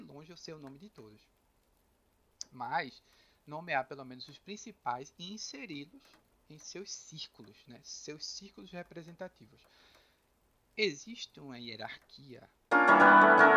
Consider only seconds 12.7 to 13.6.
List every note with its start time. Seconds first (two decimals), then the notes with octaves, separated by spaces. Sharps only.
12.71 A#3 C#4 D4 F4
12.87 E3 G3 A#3 C#4
13.00 G3 B3 B4
13.21 A3
13.38 D3 C#4 A#4